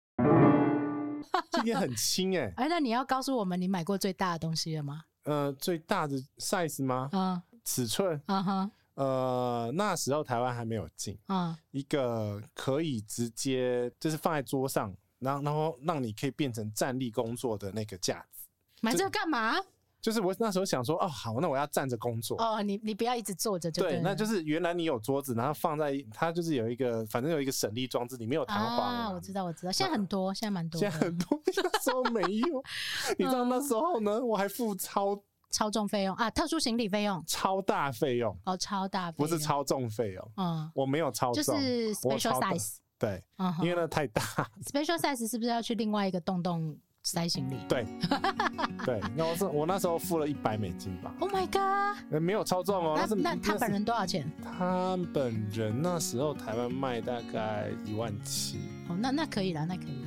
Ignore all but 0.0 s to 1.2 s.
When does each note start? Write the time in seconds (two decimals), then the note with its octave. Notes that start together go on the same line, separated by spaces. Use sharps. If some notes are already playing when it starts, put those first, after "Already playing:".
0.19 B2
0.24 D3
0.30 E3
0.36 C#3
0.42 D4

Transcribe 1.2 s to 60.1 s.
今天很轻哎。哎，那你要告诉我们你买过最大的东西了吗？呃，最大的 size 吗？嗯，尺寸。嗯哼。呃，那时候台湾还没有进。嗯，一个可以直接就是放在桌上。然后，然后让你可以变成站立工作的那个架子。买这个干嘛？就是我那时候想说，哦，好，那我要站着工作。哦，你你不要一直坐着就对。对，那就是原来你有桌子，然后放在它就是有一个，反正有一个省力装置，里面有弹簧啊。我知道，我知道，现在很多，现在蛮多。现在很多，那时候没有。你知道那时候呢？我还付超超重费用啊，特殊行李费用，超大费用哦，超大费不是超重费用。嗯，我没有超重，就是 special size。对，因为那太大。Special size 是不是要去另外一个洞洞塞行李？对，对。那我是我那时候付了一百美金吧。Oh my god！没有超重哦。那那他本人多少钱？他本人那时候台湾卖大概一万七。哦，那那可以了，那可以。